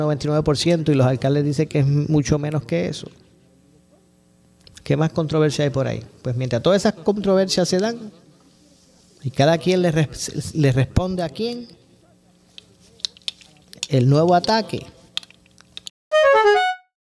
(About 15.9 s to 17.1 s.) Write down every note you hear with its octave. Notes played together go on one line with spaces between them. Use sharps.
D#5
C#5
A4
G#4
F#5